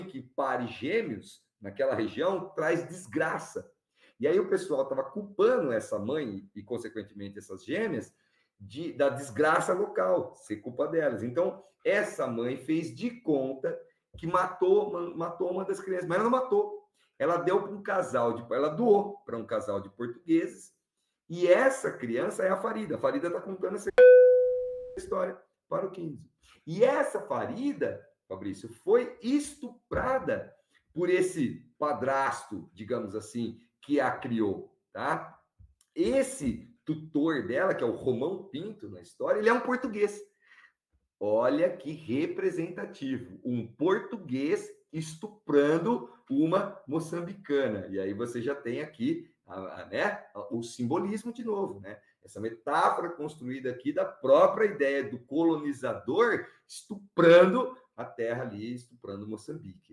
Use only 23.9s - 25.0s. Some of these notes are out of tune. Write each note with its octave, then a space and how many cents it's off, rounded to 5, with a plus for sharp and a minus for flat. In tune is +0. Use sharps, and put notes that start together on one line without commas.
B4 +25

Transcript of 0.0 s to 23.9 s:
que pare gêmeos, naquela região traz desgraça. E aí o pessoal estava culpando essa mãe e, consequentemente, essas gêmeas de, da desgraça local, ser culpa delas. Então, essa mãe fez de conta que matou, matou uma das crianças, mas ela não matou. Ela deu para um casal de, ela doou para um casal de portugueses. E essa criança é a Farida. A Farida está contando essa